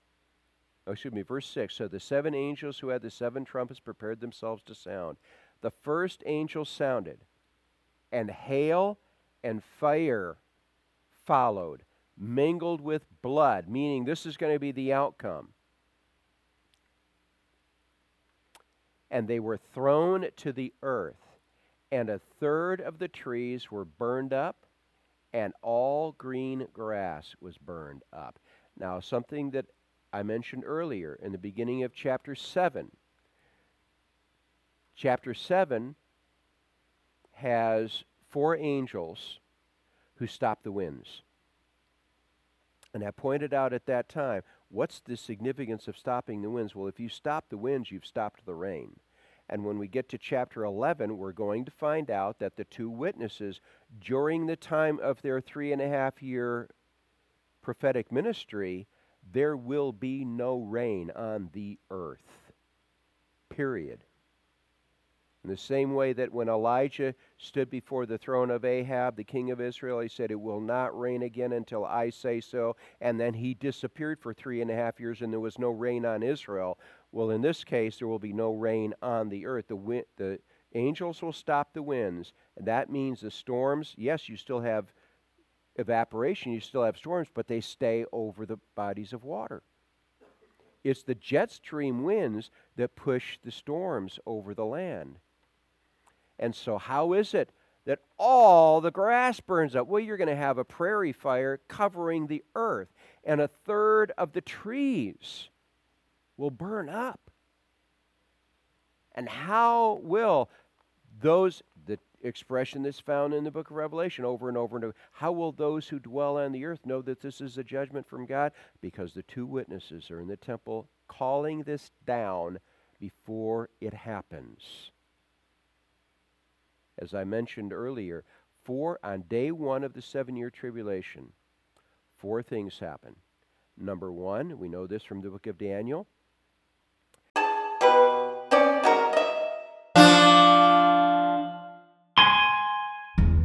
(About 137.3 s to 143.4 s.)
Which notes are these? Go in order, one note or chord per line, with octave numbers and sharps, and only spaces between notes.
G#4 A5
B2 G4 B4
C4 C#4 D5
G#3 F#4 A#4
D#5 E5
F3 D4
G#5 C6
E2